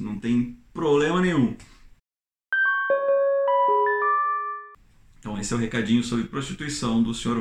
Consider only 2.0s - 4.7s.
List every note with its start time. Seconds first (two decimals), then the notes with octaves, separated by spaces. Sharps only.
2.53 G6
2.65 C#6
2.90 C#5
3.09 C#5
3.48 B5
3.68 G#4
3.86 A6
4.02 D6